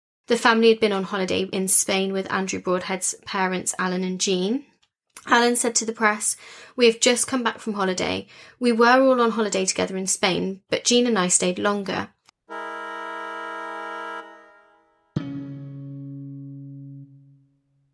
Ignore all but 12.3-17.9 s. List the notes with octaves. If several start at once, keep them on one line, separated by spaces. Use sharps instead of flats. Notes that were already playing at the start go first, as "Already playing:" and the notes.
G#3 E4 A#4
C#3 C#4